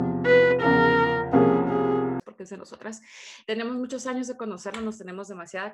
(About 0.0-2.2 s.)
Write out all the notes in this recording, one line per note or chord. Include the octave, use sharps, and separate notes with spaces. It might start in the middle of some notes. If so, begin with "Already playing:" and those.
Already playing: E2 C3 F3
B4
E2 C#3 F3 A#4
C2 C3 F3 A#3 C#4 G#4
G#4